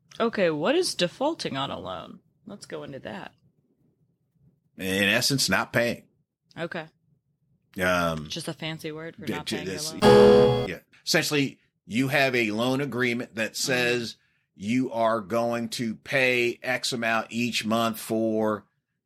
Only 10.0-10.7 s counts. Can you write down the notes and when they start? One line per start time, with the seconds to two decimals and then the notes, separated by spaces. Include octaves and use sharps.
10.02 C#2 B2 G#3 G#4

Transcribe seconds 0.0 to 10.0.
Okay, what is defaulting on a loan? Let's go into that. In essence, not paying. Okay. Um, Just a fancy word for not paying this- loan.